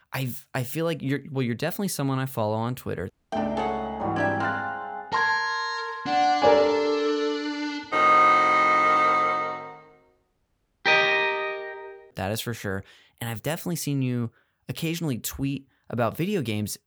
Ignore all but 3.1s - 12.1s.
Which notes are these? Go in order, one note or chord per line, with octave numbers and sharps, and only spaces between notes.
C#2 A3 D4 D#4 G#4 A#4 E5 G5
G#4 A4 C#5 F#5
G#2 E3 F#3 G3 F#4
C4 D4 G4 E5 G5 G#6
C4 G#4 F5 C6 F6 F#6 A6
A#4 A5 C6 G#6
D4 F#5
A4 A#4 D5 G#5
A2 D#3 C4 D#4 F#4
G4 A#4 D#5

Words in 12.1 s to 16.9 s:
That is for sure, and I've definitely seen you occasionally tweet about video games.